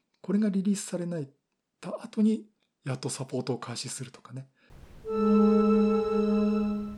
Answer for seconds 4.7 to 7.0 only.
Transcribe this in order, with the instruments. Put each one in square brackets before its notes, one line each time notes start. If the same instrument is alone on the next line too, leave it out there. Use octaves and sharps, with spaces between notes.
[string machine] G#3 E6 [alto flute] A4